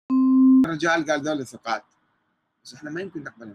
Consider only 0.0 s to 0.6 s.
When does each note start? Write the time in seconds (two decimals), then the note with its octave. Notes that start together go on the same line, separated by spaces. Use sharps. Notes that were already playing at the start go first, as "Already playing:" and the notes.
0.10 C4